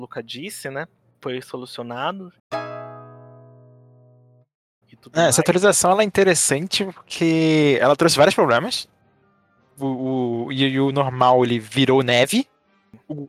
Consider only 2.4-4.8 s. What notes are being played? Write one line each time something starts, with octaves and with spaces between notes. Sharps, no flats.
B2 D#4 G#4 E5 G#5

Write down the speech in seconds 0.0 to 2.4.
Luca disse, né? Foi solucionado